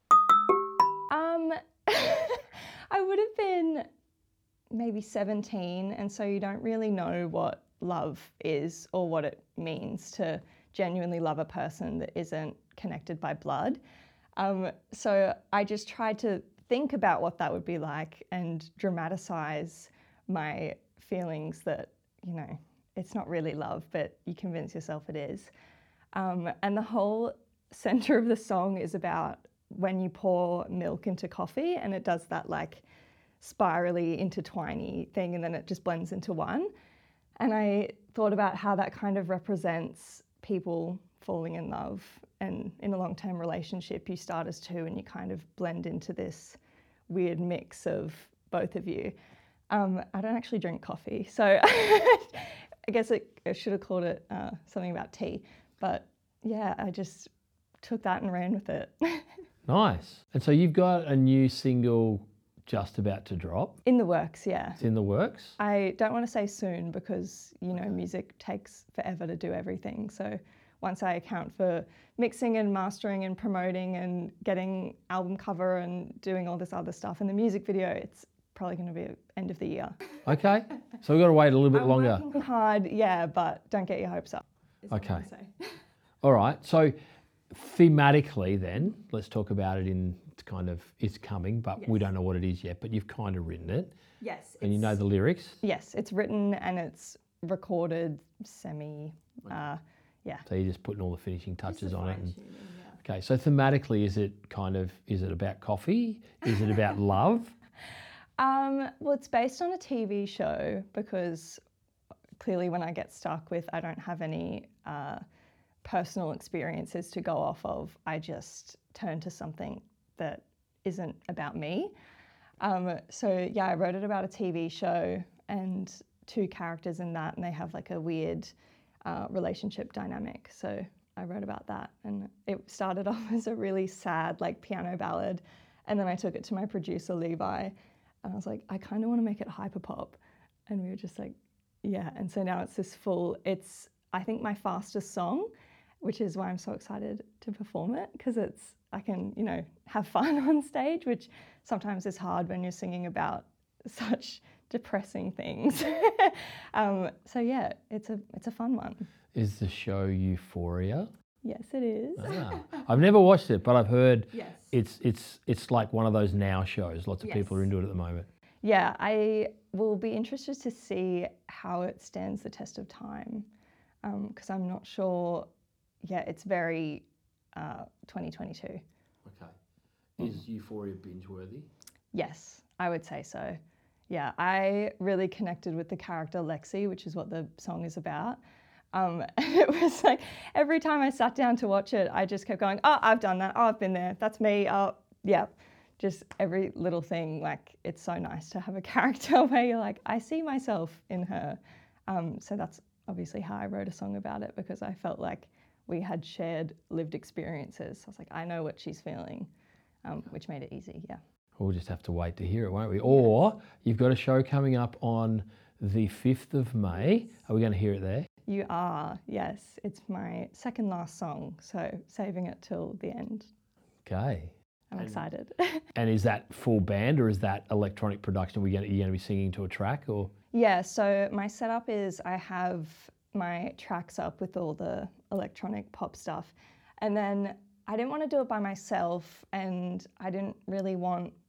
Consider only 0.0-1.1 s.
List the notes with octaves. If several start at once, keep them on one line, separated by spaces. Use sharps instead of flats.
D#6
E6
G4
B5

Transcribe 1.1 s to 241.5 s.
Um, I would have been maybe 17, and so you don't really know what love is or what it means to genuinely love a person that isn't connected by blood. Um, so I just tried to think about what that would be like and dramatize my feelings that, you know, it's not really love, but you convince yourself it is. Um, and the whole center of the song is about when you pour milk into coffee and it does that like spirally intertwiny thing and then it just blends into one. And I thought about how that kind of represents people falling in love and in a long term relationship, you start as two and you kind of blend into this weird mix of both of you. Um, I don't actually drink coffee, so I guess it, I should have called it uh, something about tea. But yeah, I just took that and ran with it. Nice. And so you've got a new single just about to drop. in the works, yeah. It's in the works. I don't want to say soon because you know music takes forever to do everything. So once I account for mixing and mastering and promoting and getting album cover and doing all this other stuff and the music video, it's probably going to be end of the year. Okay. So we've got to wait a little bit longer. Working hard, yeah, but don't get your hopes up. Okay. I'm. All right. So thematically, then, let's talk about it in kind of it's coming, but we don't know what it is yet. But you've kind of written it Yes. and you know the lyrics. Yes, it's written and it's recorded semi. Uh, yeah. So you're just putting all the finishing touches on it. And, Okay, so thematically, is it kind of is it about coffee? Is it about love? Um, well, it's based on a TV show because clearly, when I get stuck with, I don't have any uh, personal experiences to go off of. I just turn to something that isn't about me. Um, so yeah, I wrote it about a TV show and two characters in that, and they have like a weird uh, relationship dynamic. So I wrote about that, and it started off as a really sad like piano ballad, and then I took it to my producer Levi, and I was like, I kind of want to make it hyper pop, and we were just like, yeah. And so now it's this full. It's I think my fastest song, which is why I'm so excited to perform it because it's I can you know have fun on stage, which sometimes is hard when you're singing about such depressing things. um, so yeah, it's a it's a fun one. Is the show Euphoria? Yes, it is. Ah, I've never watched it, but I've heard Yes. it's it's it's like one of those now shows. Lots of people are into it at the moment. Yeah, I will be interested to see how it stands the test of time because I'm not sure. Yeah, it's very uh, 2022. Okay. Is Euphoria binge worthy? Yes, I would say so. Yeah, I really connected with the character Lexi, which is what the song is about. Um, and it was like every time I sat down to watch it, I just kept going, Oh, I've done that. Oh, I've been there. That's me. Oh, yeah. Just every little thing. Like, it's so nice to have a character where you're like, I see myself in her. Um, so that's obviously how I wrote a song about it because I felt like we had shared lived experiences. I was like, I know what she's feeling, um, which made it easy. Yeah. We'll just have to wait to hear it, won't we? Or you've got a show coming up on the 5th of May. Are we going to hear it there? You are, yes. It's my second last song, so saving it till the end. Okay. I'm excited. And is that full band or is that electronic production? Are we going to, are you going to be singing to a track or? yeah, so my setup is I have my tracks up with all the electronic pop stuff. And then I didn't want to do it by myself, and I didn't really want